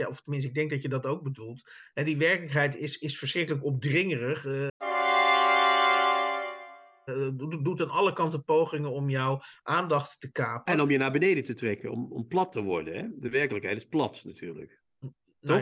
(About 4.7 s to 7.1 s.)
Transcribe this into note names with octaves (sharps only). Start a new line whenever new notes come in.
C#4 F#4 G4 D5 F5 C6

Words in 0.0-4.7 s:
je, of tenminste, ik denk dat je dat ook bedoelt. En die werkelijkheid is, is verschrikkelijk opdringerig,